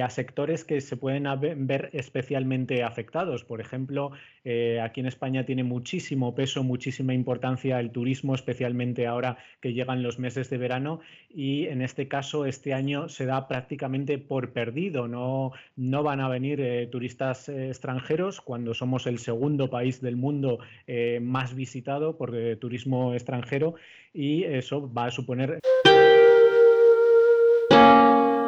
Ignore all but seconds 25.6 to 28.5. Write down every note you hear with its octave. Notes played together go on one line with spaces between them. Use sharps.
C5
G4 A#4 G5
A#3 C#4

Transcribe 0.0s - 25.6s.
a sectores que se pueden ver especialmente afectados. Por ejemplo, aquí en España tiene muchísimo peso, muchísima importancia el turismo, especialmente ahora que llegan los meses de verano y en este caso este año se da prácticamente por perdido. No, no van a venir turistas extranjeros cuando somos el segundo país del mundo eh, más visitado por eh, turismo extranjero y eso va a suponer